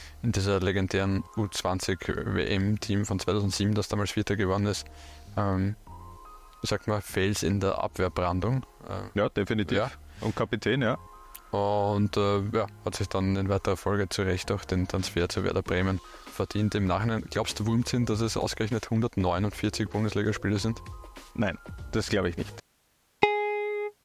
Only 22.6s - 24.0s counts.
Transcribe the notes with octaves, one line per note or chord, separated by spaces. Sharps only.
G#4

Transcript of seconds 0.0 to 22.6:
in dieser legendären U20 WM-Team von 2007, das damals Vierter geworden ist, ähm, sagt man, Fels in der Abwehrbrandung. Äh, ja, definitiv. Ja. Und Kapitän, ja. Und äh, ja, hat sich dann in weiterer Folge zu Recht auch den Transfer zu Werder Bremen verdient. Im Nachhinein, glaubst du, Wurmsinn, dass es ausgerechnet 149 Bundesligaspiele sind? Nein, das glaube ich nicht.